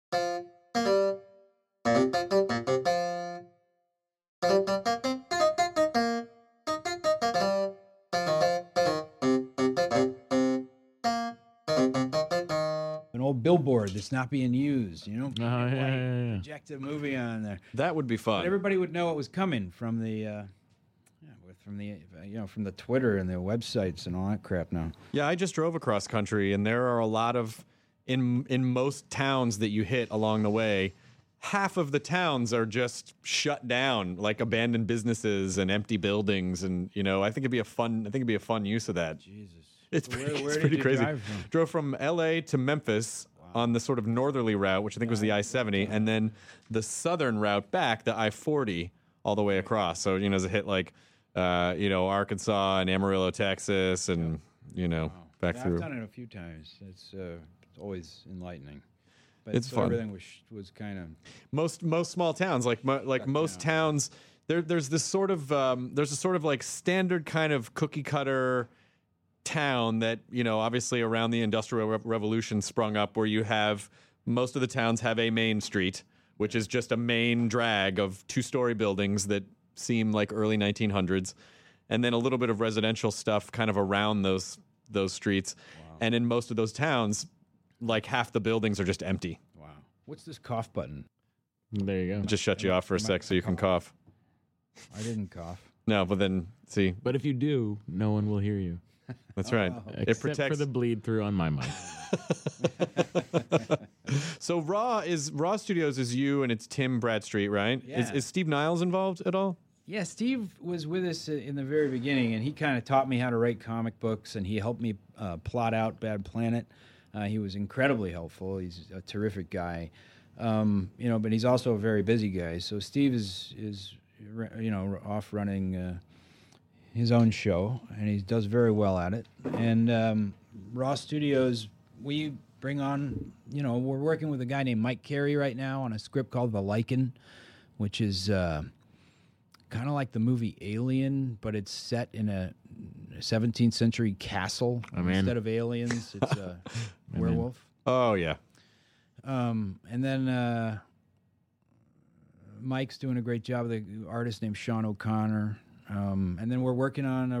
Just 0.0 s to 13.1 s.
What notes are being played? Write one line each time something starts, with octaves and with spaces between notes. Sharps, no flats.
F3
A#3
G3
A#2
C3
F3
G3
A#2
C3
F3
F3
G3
G3
A#3
C4
F4
D#4
F4
D#4
A#3
D#4
F4
D#4
A#3
F3
G3
F3
D#3
F3
F3
D#3
C3
C3
F3
A#2
C3
C3
A#3
D#3
C3
C3
D#3
F3
D#3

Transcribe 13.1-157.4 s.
an old billboard that's not being used. You know, Oh, yeah, yeah, yeah. project a movie on there. That would be But fun. everybody would know it was coming from the, uh, yeah, with- from the, you know, from the Twitter and the websites and all that crap. Now, Yeah, I just drove across country, and there are a lot of in in most towns that you hit along the way. Half of the towns are just shut down, like abandoned businesses and empty buildings, and you know, I think it'd be a fun. I think it'd be a fun use of that. Jesus, It's pretty, where it's pretty crazy. from? Drove from L.A. to Memphis on the sort of northerly route, which I think was the I-70, and then the southern route back, the I-40, all the way across. So you know, as it hit like, uh, you know, Arkansas and Amarillo, Texas, and you know, back Yeah, through. I've done it a few times. It's, uh, it's always enlightening. But It's so fun. Everything was was kind of most most small towns like mo- like most towns there there's this sort of um, there's a sort of like standard kind of cookie cutter town that you know obviously around the industrial Re- revolution sprung up where you have most of the towns have a main street which is just a main drag of two story buildings that seem like early 1900s and then a little bit of residential stuff kind of around those those streets and in most of those towns like half the buildings are just empty wow. What's this cough button? There you go. just shut you off for a sec so you can cough. I didn't cough. No, but then see, but if you do, no one will hear you. that's right. Oh. It Except protects. for the bleed through on my mic. so Raw is Raw Studios is you and it's Tim Bradstreet, right? Is, Yeah. is Steve Niles involved at all? Yeah, Steve was with us uh, in the very beginning, and he kind of taught me how to write comic books, and he helped me uh, plot out Bad Planet. Uh, he was incredibly helpful. He's a terrific guy, um, you know. But he's also a very busy guy. So Steve is is you know off running uh, his own show, and he does very well at it. And um, Raw Studios, we bring on, you know, we're working with a guy named Mike Carey right now on a script called The Lichen, which is. Kind of like the movie Alien, but it's set in a 17th century castle I'm in. instead of aliens. It's a werewolf. Oh yeah. Um, and then uh, Mike's doing a great job. Of the artist named Sean O'Connor. Um, and then we're working on a